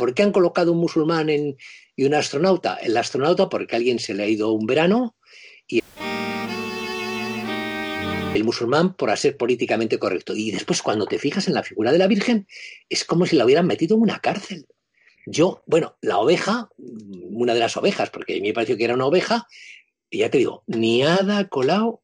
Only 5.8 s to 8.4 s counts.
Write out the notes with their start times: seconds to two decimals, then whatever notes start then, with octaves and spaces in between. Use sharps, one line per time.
5.99 A2 G3 A#3 D#4 G4
6.48 F#4 A4
6.97 A#2 A3
7.45 D#4 G4
7.94 F#2 D3 A3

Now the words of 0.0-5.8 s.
¿Por qué han colocado un musulmán en, y un astronauta? El astronauta porque a alguien se le ha ido un verano y